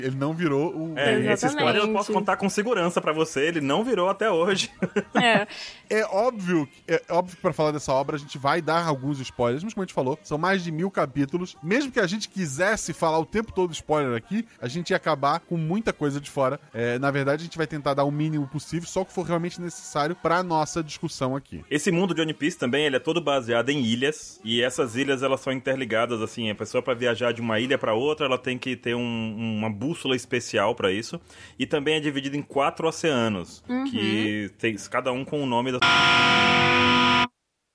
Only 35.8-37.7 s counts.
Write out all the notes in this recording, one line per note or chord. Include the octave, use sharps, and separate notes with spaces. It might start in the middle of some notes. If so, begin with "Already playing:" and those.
B3 F4